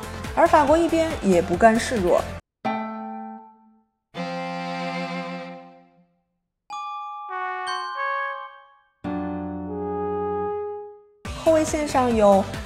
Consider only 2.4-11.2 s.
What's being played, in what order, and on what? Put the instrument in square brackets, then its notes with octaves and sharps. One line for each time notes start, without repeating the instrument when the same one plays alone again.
[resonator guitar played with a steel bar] A3 G5
[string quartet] F3 C4
[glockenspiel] G#5 D6
[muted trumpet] F#4
[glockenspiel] C6 G6 G7
[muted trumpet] C#5
[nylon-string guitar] F2 F#3 D4
[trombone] G#4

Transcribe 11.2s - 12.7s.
后卫线上有